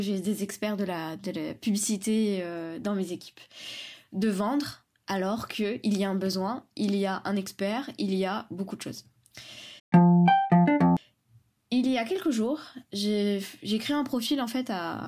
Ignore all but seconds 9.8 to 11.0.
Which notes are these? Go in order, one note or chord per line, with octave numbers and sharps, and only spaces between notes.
F3
G5
F3
D4
F2